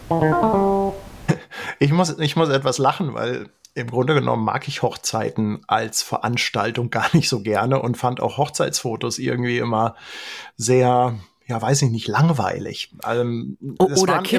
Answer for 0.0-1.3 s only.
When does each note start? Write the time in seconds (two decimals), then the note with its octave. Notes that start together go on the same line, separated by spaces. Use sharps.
0.11 E3
0.21 D#3
0.32 F4
0.43 A3
0.54 G3